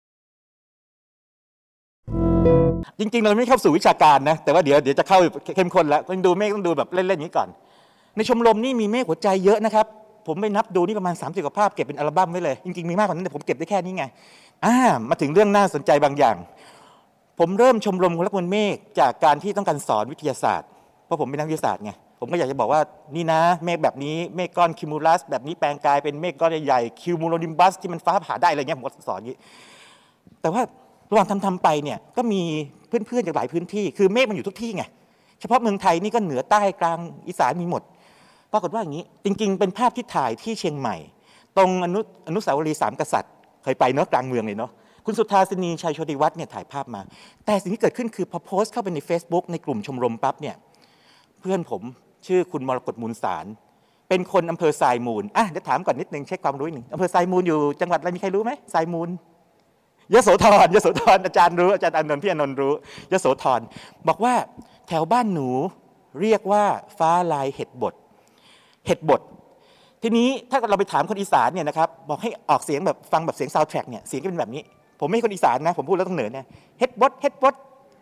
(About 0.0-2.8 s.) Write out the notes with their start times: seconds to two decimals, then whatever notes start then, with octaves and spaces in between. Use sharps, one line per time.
2.10 F1 E4
2.45 C#3 B4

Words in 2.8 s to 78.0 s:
จริง ๆ เราไม่เข้าสู่วิชาการนะ แต่ว่าเดี๋ยวเดี๋ยวจะเข้าเข้มข้นแล้วต้องดูเมฆต้องดูแบบเล่นๆอย่างนี้ก่อนในชมรมนี่มีเมฆหัวใจเยอะนะครับ ผมไปนับดูนี่ประมาณ 30กว่าภาพเก็บเป็นอัลบั้มไว้เลย จริงๆมีมากกว่านั้นแต่ผมเก็บได้แค่นี้ไง อ่ามาถึงเรื่องน่าสนใจบางอย่างผมเริ่มชมรมคนรักมวลเมฆจากการที่ต้องการสอนวิทยาศาสตร์เพราะผมเป็นนักวิทยาศาสตร์ไง ผมก็อยากจะบอกว่านี่นะ เมฆแบบนี้เมฆก้อนคิมูลัสแบบนี้แปลงกายเป็นเมฆก้อนใหญ่ๆคิวมูโลนิมบัสที่มันฟ้าผ่าได้อะไรเงี้ยผมก็สอนอย่างนี้แต่ว่าระหว่างทำๆไปเนี่ยก็มีเพื่อนๆจากหลายพื้นที่ คือเมฆมันอยู่ทุกที่ไงเฉพาะเมืองไทยนี่ก็เหนือใต้กลางอีสานมีหมดปรากฏว่าอย่างนี้ จริง ๆ เป็นภาพที่ถ่ายที่เชียงใหม่ตรงอนุอนุสาวรีย์สามกษัตริย์เคยไปเนาะกลางเมืองเลยเนาะคุณสุธาสินีชัยโชติวัฒน์เนี่ยถ่ายภาพมา แต่สิ่งที่เกิดขึ้นคือพอโพสต์เข้าไปใน Facebook ในกลุ่มชมรมปั๊บเนี่ย เพื่อนผมชื่อคุณมรกตมูลสารเป็นคนอำเภอทรายมูลอะเดี๋ยวถามก่อนนิดนึงเช็คความรู้หนึ่งอำเภอทรายมูลอยู่จังหวัดอะไรมีใครรู้ไหมทรายมูลยโสธรยโสธรอาจารย์รู้อาจารย์อานนท์พี่อานนท์รู้ยโสธรบอกว่าแถวบ้านหนูเรียกว่าฟ้าลายเห็ดบดเห็ดบดทีนี้ถ้าเราไปถามคนอีสานเนี่ยนะครับบอกให้ออกเสียงแบบฟังแบบเสียงซาวด์แทร็กเนี่ยเสียงก็เป็นแบบนี้ผมไม่ใช่คนอีสานนะ ผมพูดแล้วต้องเหนือเนี่ยเฮ็ดบดเฮ็ดบด